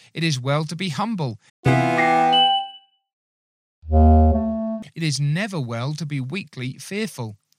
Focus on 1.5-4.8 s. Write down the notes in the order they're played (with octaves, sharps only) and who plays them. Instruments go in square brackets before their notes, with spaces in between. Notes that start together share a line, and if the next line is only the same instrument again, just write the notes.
[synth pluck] C3 [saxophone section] E3 B3 [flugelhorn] F4
[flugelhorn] G5 [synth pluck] D6 A#6 C7
[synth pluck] E7 [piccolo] F#7
[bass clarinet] D#2
A3